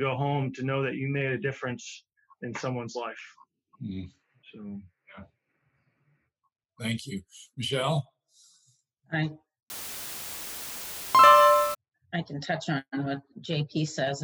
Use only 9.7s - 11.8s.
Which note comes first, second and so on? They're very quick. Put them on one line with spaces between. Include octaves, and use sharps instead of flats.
C6 E6 D5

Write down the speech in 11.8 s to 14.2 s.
I can touch on what JP says